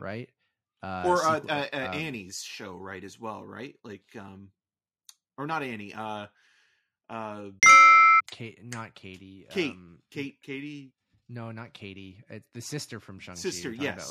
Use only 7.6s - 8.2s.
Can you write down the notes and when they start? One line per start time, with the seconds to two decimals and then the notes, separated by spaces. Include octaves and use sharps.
7.63 C7
7.66 E6
7.69 D7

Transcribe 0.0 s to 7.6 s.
right? Uh, or uh, sequel- uh, uh, um, Annie's show, right, as well, right? Like, um, or not Annie, uh, uh,